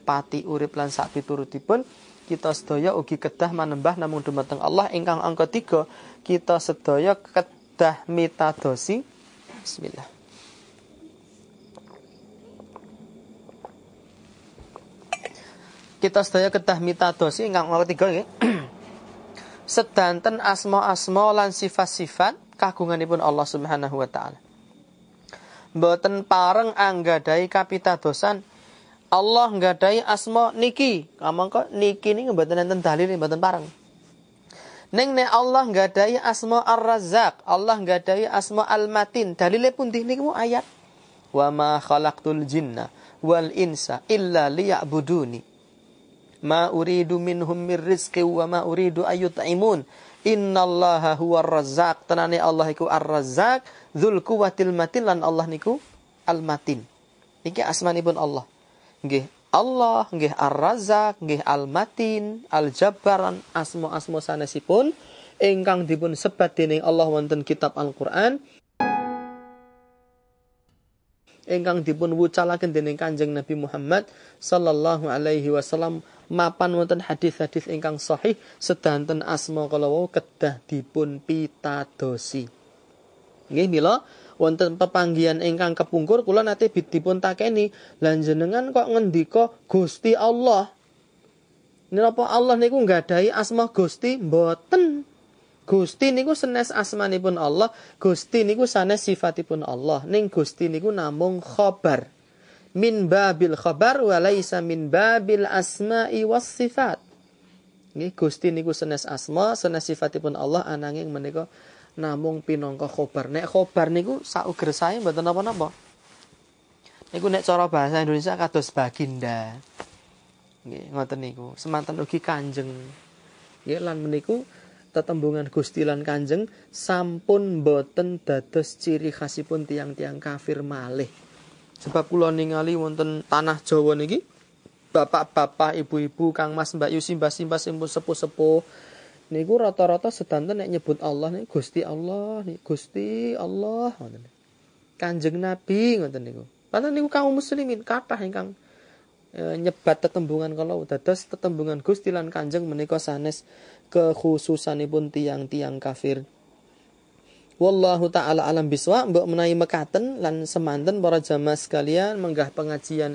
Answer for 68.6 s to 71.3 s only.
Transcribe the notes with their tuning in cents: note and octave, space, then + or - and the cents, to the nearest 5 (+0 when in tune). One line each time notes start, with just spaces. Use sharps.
B3 +0 G#5 +0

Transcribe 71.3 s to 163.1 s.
ingkang dipun wucalaken dening Kanjeng Nabi Muhammad sallallahu alaihi wasallam mapan wonten hadis-hadis ingkang sahih sedanten asma kala wau kedah dipun pitadosi. Nggih mila wonten pepanggihan ingkang kepungkur kula nate dipun takeni lan jenengan kok ngendika Gusti Allah Napa Allah niku nggadahi asma Gusti mboten. Gusti niku senes asmanipun Allah, Gusti niku sanes sifatipun Allah. Ning Gusti niku namung khobar. Min babil khobar wa laisa min babil asma'i was sifat. Nggih Gusti niku senes asma, senes sifatipun Allah ananging menika namung pinangka khobar. Nek khobar niku sauger sae mboten napa-napa. Niku nek cara bahasa Indonesia kados baginda. Nggih, ngoten niku. Semanten ugi Kanjeng. Nggih, lan meniku tetembungan Gusti lan Kanjeng sampun boten dados ciri khasipun tiang-tiang kafir malih. Sebab kula ningali wonten tanah Jawa niki bapak-bapak, ibu-ibu, Kang Mas, Mbak Yusi, Mbak Simba, Simpu sepuh-sepuh niku rata-rata sedanten nek nyebut Allah nih Gusti Allah, nih Gusti Allah ngoten. Kanjeng Nabi ngoten niku. Padahal niku kaum muslimin kathah ingkang e, nyebat tetembungan kalau dados tetembungan Gusti lan Kanjeng menika sanes kekhususanipun tiang-tiang kafir. Wallahu taala alam biswa mbok menawi mekaten lan semanten para jamaah sekalian menggah pengajian